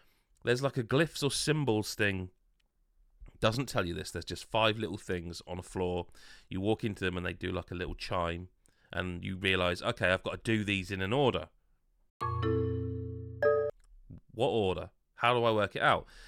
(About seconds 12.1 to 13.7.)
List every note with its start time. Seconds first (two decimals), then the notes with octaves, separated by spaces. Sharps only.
12.21 F2 A#2 C#6
12.42 C4 E4 A4
13.42 A4 D5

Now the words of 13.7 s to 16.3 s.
What order? How do I work it out?